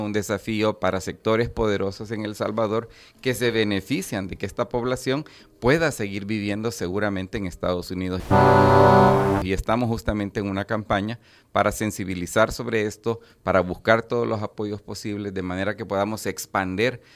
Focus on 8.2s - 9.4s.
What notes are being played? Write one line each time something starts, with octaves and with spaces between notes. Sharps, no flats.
G2 C3 F#3 B3 D4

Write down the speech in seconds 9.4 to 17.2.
Y estamos justamente en una campaña para sensibilizar sobre esto, para buscar todos los apoyos posibles, de manera que podamos expander